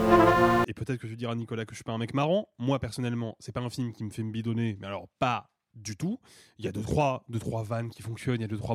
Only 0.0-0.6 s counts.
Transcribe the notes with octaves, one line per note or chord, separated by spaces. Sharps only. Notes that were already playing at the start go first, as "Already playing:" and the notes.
Already playing: A2 F3
F4
E4
F4
A#2 F3